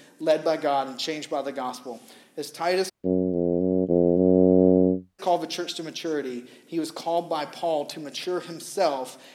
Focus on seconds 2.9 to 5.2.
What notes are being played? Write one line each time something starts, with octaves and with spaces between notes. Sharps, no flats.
F#2
F2
F#2
F2
F#2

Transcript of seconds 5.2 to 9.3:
called the church to maturity, he was called by Paul to mature himself